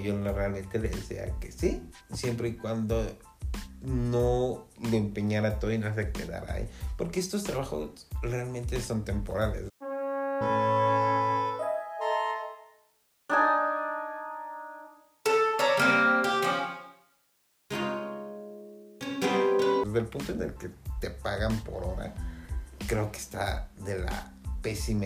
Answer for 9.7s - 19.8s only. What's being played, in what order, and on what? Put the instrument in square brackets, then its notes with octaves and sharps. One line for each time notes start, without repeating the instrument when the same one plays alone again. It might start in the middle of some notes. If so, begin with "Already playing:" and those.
[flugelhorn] C#4
[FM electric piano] A2 [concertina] A4 B4
[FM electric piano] D#5 E5 G#5
[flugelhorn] A4 [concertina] A#5 C6
[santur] D4 D#4 G#5
[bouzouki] A4
C#5 D5 E5 A#5
G3 A#3 C4
G4
F3 C#4
[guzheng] G#3 D#4 F4 C#5
C#4 C#5
G3 B3 D#4 G#4 C5 G5
C#4 B4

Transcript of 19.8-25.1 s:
Desde el punto en el que te pagan por hora, creo que está de la pésima